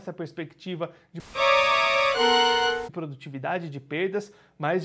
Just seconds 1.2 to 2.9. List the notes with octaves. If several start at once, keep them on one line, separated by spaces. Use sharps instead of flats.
C#5 D5 E5 A#5 D6 D#6
B3 A4 A#4 F#5 C6 F#6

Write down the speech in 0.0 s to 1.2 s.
essa perspectiva de